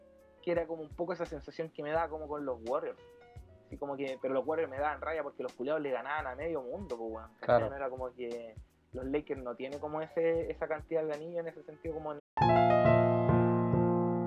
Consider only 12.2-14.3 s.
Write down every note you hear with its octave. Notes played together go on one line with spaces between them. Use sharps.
A5
A#2 F3 G#5
E5
F5
D#5
A#2 F3 E5
A#2 F3
A#2 F3